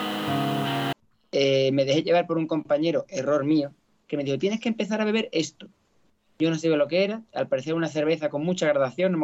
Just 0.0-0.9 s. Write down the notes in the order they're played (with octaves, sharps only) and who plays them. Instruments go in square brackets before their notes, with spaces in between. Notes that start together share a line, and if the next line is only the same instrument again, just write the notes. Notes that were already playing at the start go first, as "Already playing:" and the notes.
Already playing: [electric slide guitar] G#2 D#3 G#3 B3
[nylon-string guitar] C#3
[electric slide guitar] A#2 G3 A#3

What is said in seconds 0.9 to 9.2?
eh, me dejé llevar por un compañero, error mío, que me dijo, tienes que empezar a beber esto. Yo no sé lo que era, al parecer una cerveza con mucha gradación, no me